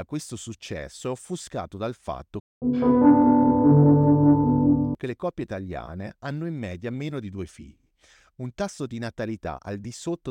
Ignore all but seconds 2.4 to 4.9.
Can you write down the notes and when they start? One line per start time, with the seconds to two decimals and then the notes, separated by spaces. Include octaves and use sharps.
2.62 B3
2.82 B3
3.01 D4
3.22 B3
3.43 B3
3.62 D3
3.82 D4
4.03 D4
4.23 D4
4.43 B3
4.63 D4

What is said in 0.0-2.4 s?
questo successo è offuscato dal fatto